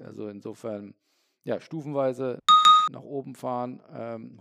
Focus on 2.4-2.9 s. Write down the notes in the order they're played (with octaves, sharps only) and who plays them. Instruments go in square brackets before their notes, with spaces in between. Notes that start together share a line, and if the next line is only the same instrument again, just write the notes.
[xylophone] D#6
D#6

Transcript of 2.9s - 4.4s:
nach oben fahren. Ähm,